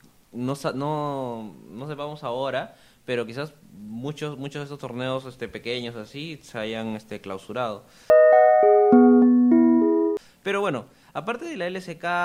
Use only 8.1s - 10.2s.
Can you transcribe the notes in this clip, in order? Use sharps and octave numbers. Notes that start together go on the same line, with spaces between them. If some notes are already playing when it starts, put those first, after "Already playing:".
Already playing: B4 D#5
F#5
G#4
B3
B3
E4
G#4